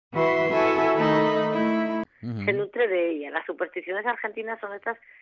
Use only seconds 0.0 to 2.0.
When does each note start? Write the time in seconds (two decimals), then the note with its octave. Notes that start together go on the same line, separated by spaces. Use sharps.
0.13 E3 F#4 B4 E5 C6
0.48 E4 F#4 A4 E5 G#5
0.94 D#3 A3 D#4 B5
1.51 A3 E4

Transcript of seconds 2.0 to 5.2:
se nutre de ella. Las supersticiones argentinas son estas,